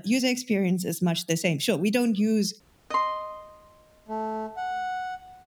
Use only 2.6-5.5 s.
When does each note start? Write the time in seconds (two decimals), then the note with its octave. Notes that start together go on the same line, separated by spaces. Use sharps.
2.90 D#5 C6
4.08 A3
4.57 F#5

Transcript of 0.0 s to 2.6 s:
user experience is much the same. Sure, we don't use